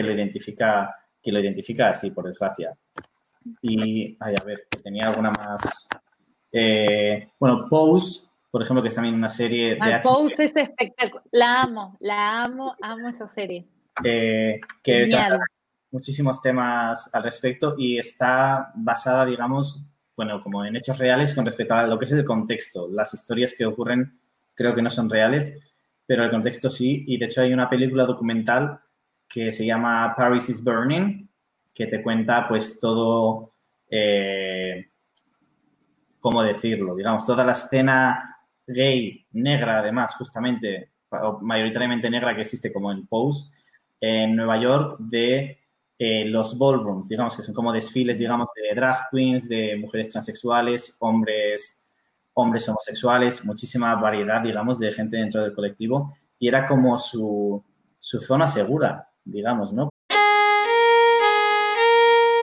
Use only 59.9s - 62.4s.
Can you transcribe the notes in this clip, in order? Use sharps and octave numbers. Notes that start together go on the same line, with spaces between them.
G#4
A#4
G#4
A#4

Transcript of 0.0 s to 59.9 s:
lo identifica que lo identifica así, por desgracia. Y, ay, a ver, que tenía alguna más eh, bueno, Pose, por ejemplo, que es también una serie de... Ah, Pose es espectacular. La amo, la amo, amo esa serie. Eh, que trata muchísimos temas al respecto y está basada, digamos, bueno, como en hechos reales con respecto a lo que es el contexto. Las historias que ocurren creo que no son reales, pero el contexto sí. Y de hecho hay una película documental que se llama Paris is Burning, que te cuenta pues todo, eh, ¿cómo decirlo? Digamos, toda la escena gay, negra además, justamente, mayoritariamente negra que existe como en Pose, en Nueva York, de eh, los ballrooms, digamos, que son como desfiles, digamos, de drag queens, de mujeres transexuales, hombres, hombres homosexuales, muchísima variedad, digamos, de gente dentro del colectivo. Y era como su, su zona segura, digamos, ¿no?